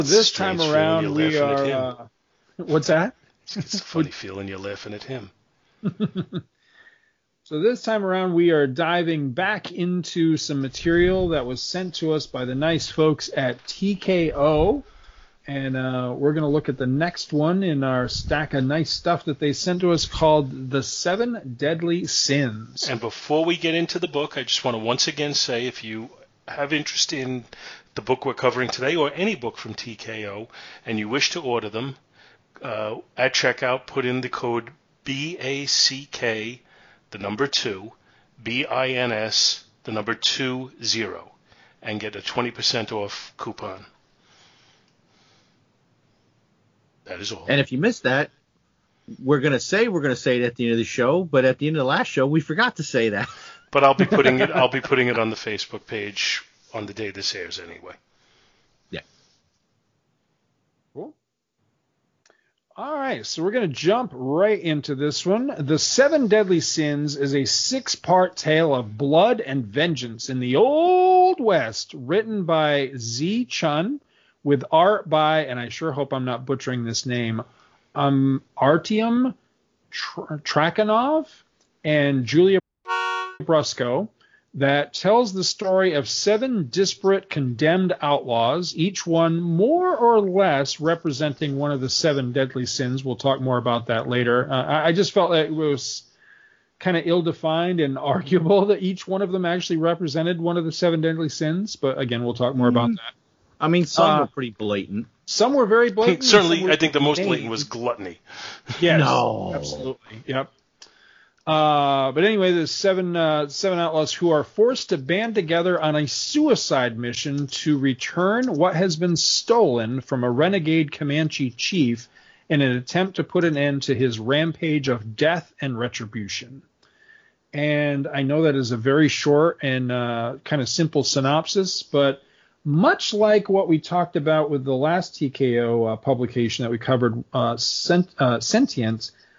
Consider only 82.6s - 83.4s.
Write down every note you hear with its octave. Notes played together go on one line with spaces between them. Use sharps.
F#4 A#4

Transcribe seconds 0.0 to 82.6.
It's this time around we are. Uh, what's that? It's a funny feeling you're laughing at him. So this time around, we are diving back into some material that was sent to us by the nice folks at TKO. And uh, we're going to look at the next one in our stack of nice stuff that they sent to us called The Seven Deadly Sins. And before we get into the book, I just want to once again say if you have interest in the book we're covering today or any book from TKO and you wish to order them, uh, at checkout, put in the code BACK, the number 2, BINS, the number two zero, and get a 20% off coupon. That is all. And if you missed that, we're gonna say we're gonna say it at the end of the show, but at the end of the last show we forgot to say that. But I'll be putting it. I'll be putting it on the Facebook page on the day this airs anyway. Yeah. Cool. All right, so we're going to jump right into this one. The Seven Deadly Sins is a six part tale of blood and vengeance in the Old West, written by Tze Chun, with art by, and I sure hope I'm not butchering this name, um, Artyom Tr- Trakhanov and Giulia